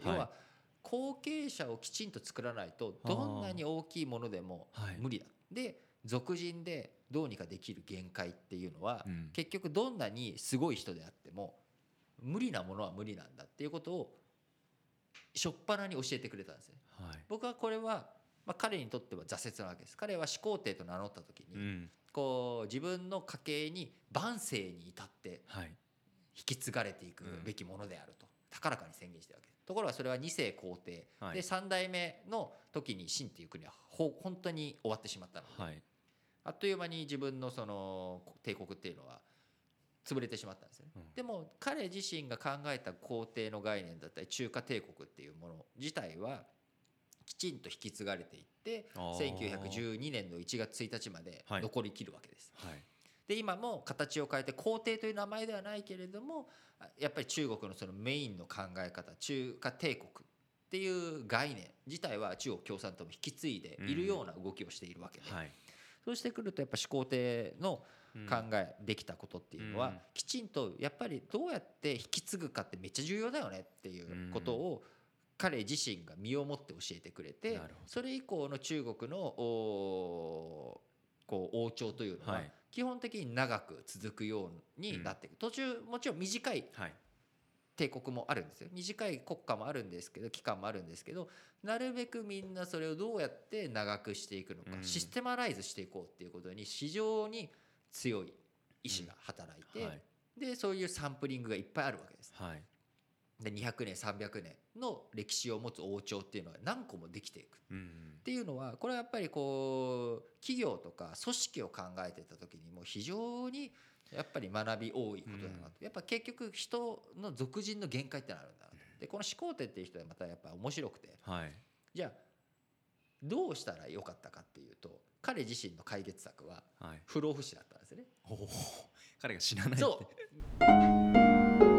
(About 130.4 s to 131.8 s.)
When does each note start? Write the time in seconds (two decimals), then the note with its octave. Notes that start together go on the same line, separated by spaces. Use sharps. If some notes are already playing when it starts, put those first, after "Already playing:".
130.61 F5
130.68 G#2 F#5
131.14 A#3 F5
131.60 F#3 G#4